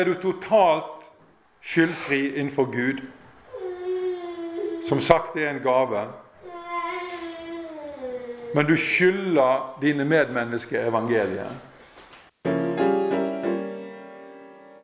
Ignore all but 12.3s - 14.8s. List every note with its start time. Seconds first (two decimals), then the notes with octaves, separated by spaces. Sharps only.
12.45 C#3 F3 A#3 C#4 E4
12.62 F4
12.77 G3 C#4 F4 G4 G#4
13.11 G3 C#4 E4 A#4 E5
13.43 G3 A#3 C#4 F4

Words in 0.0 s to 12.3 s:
du totalt skyldfri innenfor Gud. Som sagt, det er en gave. Men du skylder dine medmennesker evangeliet.